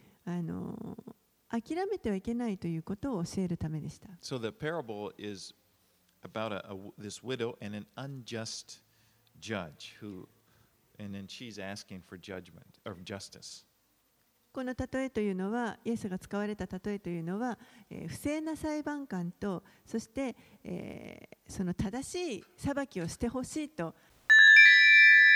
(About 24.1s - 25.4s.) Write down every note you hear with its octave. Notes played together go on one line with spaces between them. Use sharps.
A6
G#6
A6
D7
B6